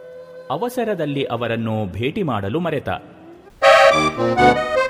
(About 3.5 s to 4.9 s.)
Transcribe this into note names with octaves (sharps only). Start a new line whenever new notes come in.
C#5 D#5 E5 G5
D#2 D6
A#2 C4
D2 B2 B3 F#5
D#5
C5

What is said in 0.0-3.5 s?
ಅವಸರದಲ್ಲಿ ಅವರನ್ನು ಭೇಟಿ ಮಾಡಲು ಮರೆತ.